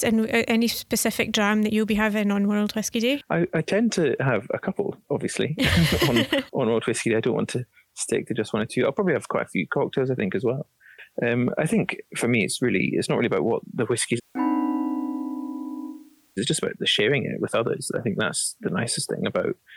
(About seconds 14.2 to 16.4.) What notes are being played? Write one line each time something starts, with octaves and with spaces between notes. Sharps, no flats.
C4 D4 D#4 B5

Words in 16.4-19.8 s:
It's just about the sharing it with others. I think that's the nicest thing about